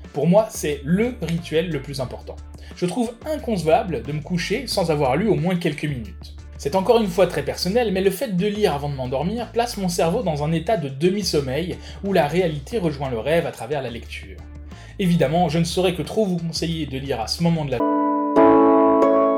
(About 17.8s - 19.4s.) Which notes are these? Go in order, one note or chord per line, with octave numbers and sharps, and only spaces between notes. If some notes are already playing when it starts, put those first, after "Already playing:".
Already playing: A3 D4 B4
A3 C#4 E4
C#5